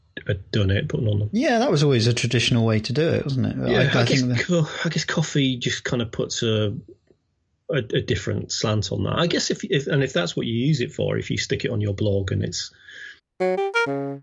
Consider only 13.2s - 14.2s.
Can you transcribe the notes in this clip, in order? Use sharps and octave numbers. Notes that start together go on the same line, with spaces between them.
F#3
G4
A#4
C#3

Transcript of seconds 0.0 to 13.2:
a it, putting on them. Yeah, that was always a traditional way to do it, wasn't it? Yeah, I, I, I guess co- I guess coffee just kind of puts a, a a different slant on that. I guess if, if and if that's what you use it for, if you stick it on your blog and it's